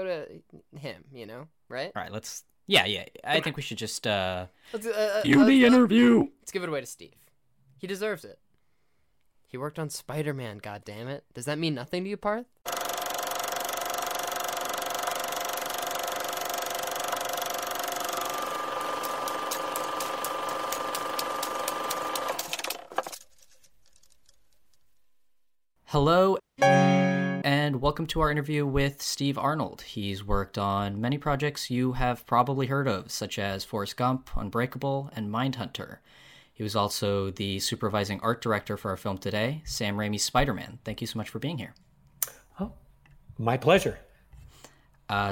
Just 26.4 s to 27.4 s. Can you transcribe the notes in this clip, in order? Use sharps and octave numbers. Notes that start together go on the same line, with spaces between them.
C#3 F#3 C#5 G5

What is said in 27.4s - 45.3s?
and welcome to our interview with Steve Arnold. He's worked on many projects you have probably heard of, such as Forrest Gump, Unbreakable, and Mindhunter. He was also the supervising art director for our film today, Sam Raimi's Spider Man. Thank you so much for being here. Oh, my pleasure. Uh,